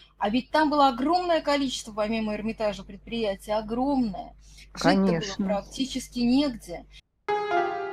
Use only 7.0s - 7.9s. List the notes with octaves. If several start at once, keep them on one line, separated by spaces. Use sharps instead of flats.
G#4
F4
G4